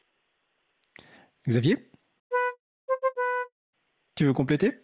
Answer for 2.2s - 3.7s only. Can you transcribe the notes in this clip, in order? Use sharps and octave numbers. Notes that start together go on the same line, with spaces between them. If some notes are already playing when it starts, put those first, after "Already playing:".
B4
C5
C5
B4